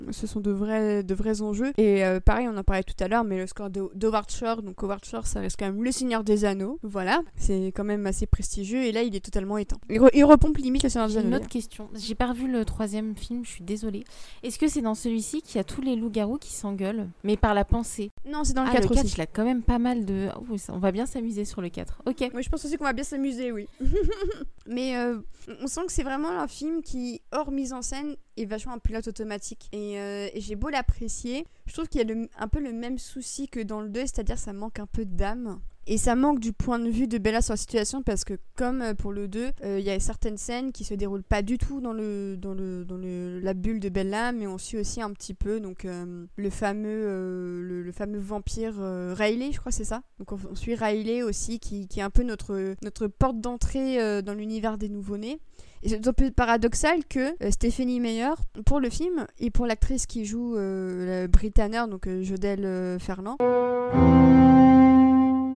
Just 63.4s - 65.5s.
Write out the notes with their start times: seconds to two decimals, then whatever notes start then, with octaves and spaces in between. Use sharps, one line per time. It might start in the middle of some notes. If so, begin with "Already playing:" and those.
Already playing: B3
63.93 E2 C3 C4